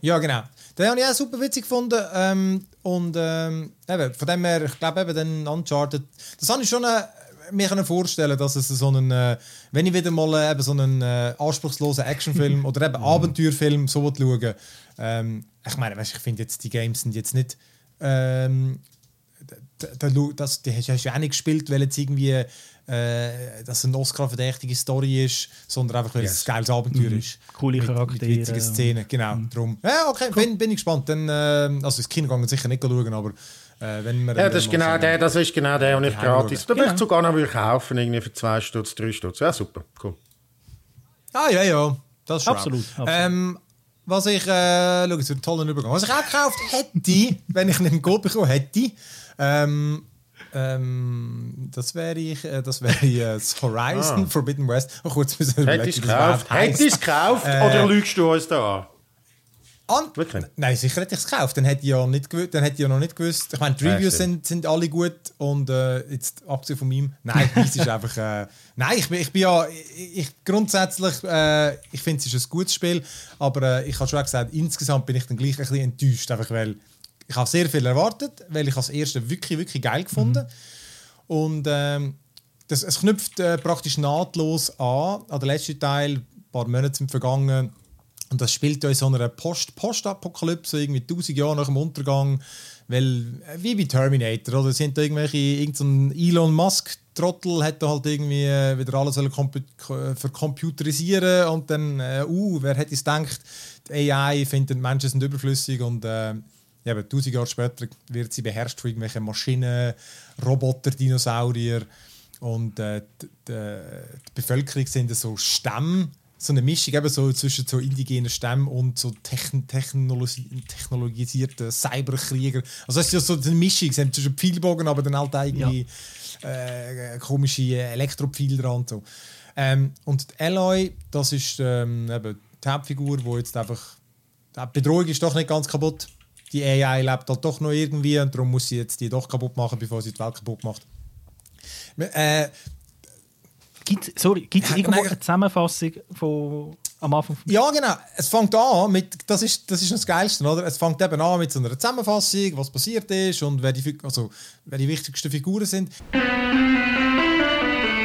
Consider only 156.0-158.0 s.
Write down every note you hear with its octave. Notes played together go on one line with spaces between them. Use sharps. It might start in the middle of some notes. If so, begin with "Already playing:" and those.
C4
B3
C4
B3
C4
E4
D4
B3
A3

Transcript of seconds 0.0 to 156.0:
Ja, genau. Den habe ich auch super witzig gefunden. Ähm, und ähm, eben, von dem her, ich glaube eben, den Uncharted, das habe ich schon äh, mir können vorstellen, dass es so einen, äh, wenn ich wieder mal äh, eben so einen äh, anspruchslosen Actionfilm oder eben Abenteuerfilm so schaue, ähm, ich meine, weißt, ich finde jetzt, die Games sind jetzt nicht, ähm, das, die hast du ja auch nicht gespielt, weil jetzt irgendwie äh, dass es eine Oscar-verdächtige Story ist, sondern einfach, weil yes. es ein geiles Abenteuer mhm. ist. Coole Charaktere. Mit witzigen Szenen, genau. Mhm. Drum. Ja, okay, cool. bin, bin ich gespannt. Dann, äh, also ins Kino gehen sicher nicht schauen, aber äh, wenn wir... Ja, das ist, genau der, das ist genau der, und ich gratis... Da genau. ich sogar noch kaufen, irgendwie für zwei Stutz, drei Stutz. Ja, super, cool. Ah, ja, ja. Das ist absolut. absolut. Ähm, was ich, äh, schau, einen tollen Übergang. Was ich auch gekauft hätte, wenn ich nicht einen Code bekommen hätte, ähm, ähm, das wäre ich, äh, das wäre äh, das Horizon ah. Forbidden West. Oh, kurz wir Hättest du es gekauft? Hättest gekauft äh, oder lügst du uns da an? An Wirklich? Nein, sicher hätte ich es gekauft. Dann hätte ich ja, nicht gewusst, dann hätte ich ja noch nicht gewusst. Ich meine, die Ja, Reviews stimmt. sind, sind alle gut und äh, jetzt abgesehen von meinem. Nein, dies ist einfach. Äh, nein, ich bin, ich bin ja. Ich, ich, grundsätzlich, äh, ich finde es ist ein gutes Spiel, aber äh, ich habe schon auch gesagt, insgesamt bin ich dann gleich ein bisschen enttäuscht, einfach weil ich habe sehr viel erwartet, weil ich das erste wirklich, wirklich geil gefunden und ähm, das, es knüpft äh, praktisch nahtlos an an den letzten Teil. Ein paar Monate sind vergangen. Und das spielt ja in so einer Post Postapokalypse, irgendwie 1000 Jahre nach dem Untergang. Weil, äh, wie bei Terminator, oder? Sind da irgendwelche, irgendein Elon Musk-Trottel hat da halt irgendwie äh, wieder alles vercomputerisieren und dann, äh, uh, wer hätte es gedacht, die AI findet, Menschen sind überflüssig und äh, ja, aber 1000 Jahre später wird sie beherrscht von irgendwelchen Maschinen, Roboter, Dinosaurier und äh, die, die, die Bevölkerung sind so Stämme, so eine Mischung eben so zwischen so indigenen Stämmen und so techn technologi technologisierten Cyberkrieger. Also es ist ja so eine Mischung, sie haben zwischen Pfeilbogen, aber dann halt irgendwie äh, komische Elektropfeile dran und so. Ähm, und die Alloy, das ist ähm, eben die Hauptfigur, die jetzt einfach die Bedrohung ist doch nicht ganz kaputt. Die AI lebt halt doch noch irgendwie und darum muss sie jetzt die doch kaputt machen, bevor sie die Welt kaputt macht. Äh, Gibt Ja, irgendwo eine Zusammenfassung von, am Anfang? ja, genau. Es fängt an mit, das ist, das ist das Geilste, oder? Es fängt eben an mit so einer Zusammenfassung, was passiert ist und wer die, also, wer die wichtigsten Figuren sind.